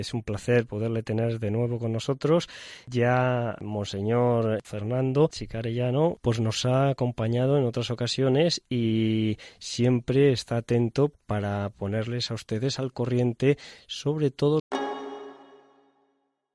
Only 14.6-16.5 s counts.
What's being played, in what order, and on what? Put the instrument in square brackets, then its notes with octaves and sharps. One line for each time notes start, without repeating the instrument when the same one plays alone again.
[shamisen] C#3 C#4 G#4